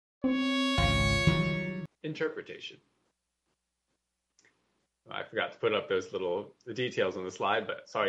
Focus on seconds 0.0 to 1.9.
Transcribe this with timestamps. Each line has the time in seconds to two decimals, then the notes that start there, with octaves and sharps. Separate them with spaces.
0.24 C4 C#5
0.78 G#1 C#2 F4
1.27 D#3 F#3 G3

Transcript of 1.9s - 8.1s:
interpretation. Oh, I forgot to put up those little the details on the slide, but sorry,